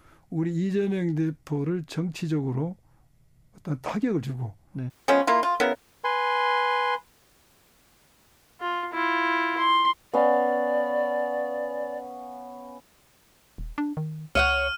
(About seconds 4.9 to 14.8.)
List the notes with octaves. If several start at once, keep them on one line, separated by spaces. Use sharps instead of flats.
F3 G#3 B3 C#4
A#3 E4 F4
F4
C#3 B3 E4 A#4
B4 G#5 C6
F4
E4 F4
C6
B3 C#4 D5 F5
D#1
D4
D#3
C#2 C#5 E5 F#5 F6 D#7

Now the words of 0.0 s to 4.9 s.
우리 이재명 대표를 정치적으로 어떤 타격을 주고 네.